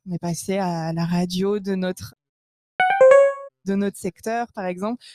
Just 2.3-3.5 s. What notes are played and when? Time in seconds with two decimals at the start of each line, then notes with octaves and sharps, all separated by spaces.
2.80 F#5
2.90 G5
3.01 C5
3.11 C#5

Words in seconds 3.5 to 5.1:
de notre secteur, par exemple.